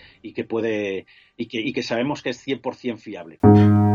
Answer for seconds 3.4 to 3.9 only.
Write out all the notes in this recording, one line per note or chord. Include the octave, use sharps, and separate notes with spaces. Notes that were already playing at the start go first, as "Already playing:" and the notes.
G#2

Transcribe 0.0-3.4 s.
y que puede, y que, y que sabemos que es 100% fiable.